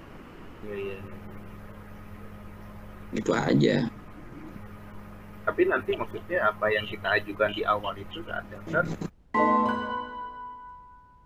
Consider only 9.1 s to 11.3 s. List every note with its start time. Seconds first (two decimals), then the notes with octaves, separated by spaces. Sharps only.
9.34 A3 B3 D#4 A5 C6 B6
9.66 B5 F#6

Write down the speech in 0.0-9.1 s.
Iya, iya. itu aja Tapi nanti maksudnya apa yang kita ajukan di awal itu saat daftar